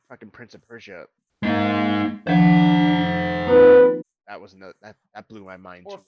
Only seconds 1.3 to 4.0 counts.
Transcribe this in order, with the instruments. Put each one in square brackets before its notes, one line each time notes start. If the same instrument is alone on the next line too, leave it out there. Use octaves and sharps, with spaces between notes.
[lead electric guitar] G#3 D#4 [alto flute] A#3
[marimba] D#3 F3 [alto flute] D4 [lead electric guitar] C5 F#5
[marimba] A#3 D#4 F4 [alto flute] C4 [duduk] B4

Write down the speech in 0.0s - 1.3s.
Fucking Prince of Persia.